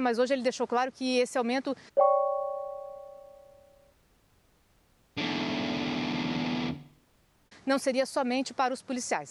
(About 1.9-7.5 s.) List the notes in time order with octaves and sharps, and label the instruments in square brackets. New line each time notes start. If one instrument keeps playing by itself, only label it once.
[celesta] C#5 D5 G5 C#6
[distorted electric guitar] E2 D3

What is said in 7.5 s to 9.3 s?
não seria somente para os policiais.